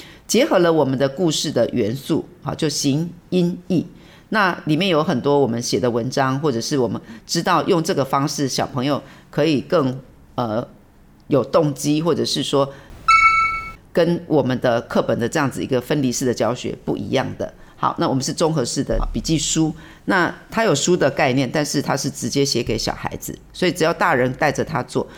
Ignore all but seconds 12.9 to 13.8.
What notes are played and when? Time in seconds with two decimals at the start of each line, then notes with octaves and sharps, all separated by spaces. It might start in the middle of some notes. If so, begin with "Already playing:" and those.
13.08 E6 C#7